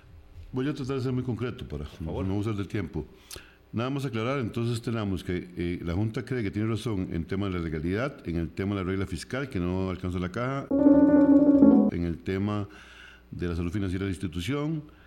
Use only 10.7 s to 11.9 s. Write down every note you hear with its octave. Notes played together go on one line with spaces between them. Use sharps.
C#4
D4
C#4
D4
C#4
D4
C#4
D4
C#4
D4
C#4
D4
A3 C#4
G#3 B3